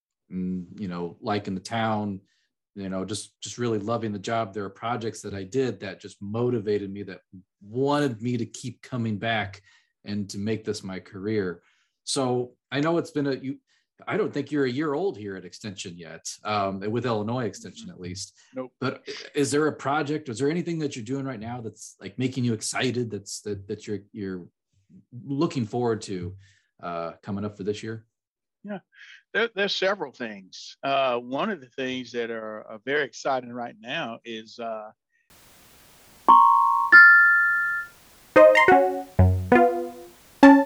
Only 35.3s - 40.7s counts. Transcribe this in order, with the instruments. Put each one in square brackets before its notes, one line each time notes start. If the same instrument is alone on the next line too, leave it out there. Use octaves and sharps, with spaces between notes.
[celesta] A#5 C6 C#6
F6 A6
[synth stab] D#4 C5 D#5
A#5 C6
C#4 F#4
F#2
B3 F4
C#4 A5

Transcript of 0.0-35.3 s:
And, you know, liking the town, you know, just just really loving the job. There are projects that I did that just motivated me, that wanted me to keep coming back and to make this my career. So I know it's been a you I don't think you're a year old here at Extension yet, um, with Illinois Extension at least. Nope. But is there a project? Is there anything that you're doing right now that's like making you excited? That's that that you're you're looking forward to uh, coming up for this year? Yeah, there, there's several things. Uh, one of the things that are, are very exciting right now is uh,